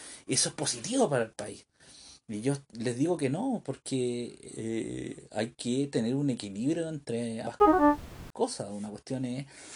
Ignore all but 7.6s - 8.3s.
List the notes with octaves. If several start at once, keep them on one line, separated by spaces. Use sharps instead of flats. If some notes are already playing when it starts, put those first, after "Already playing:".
G#4
D#4
F#4
D4